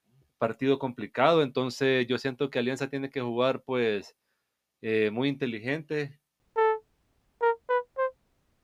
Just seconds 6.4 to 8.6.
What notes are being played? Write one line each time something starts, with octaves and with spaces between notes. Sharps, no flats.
A4
A#4
B4
C5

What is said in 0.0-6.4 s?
Partido complicado, entonces yo siento que Alianza tiene que jugar pues eh, muy inteligente